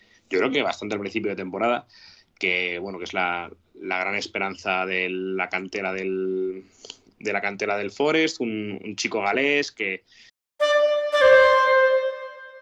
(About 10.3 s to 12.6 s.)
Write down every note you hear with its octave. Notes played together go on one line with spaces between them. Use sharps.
D5
D5
C5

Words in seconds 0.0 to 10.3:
yo creo que bastante al principio de temporada, que bueno, que es la, la gran esperanza de la cantera del, de la cantera del Forest, un, chico galés que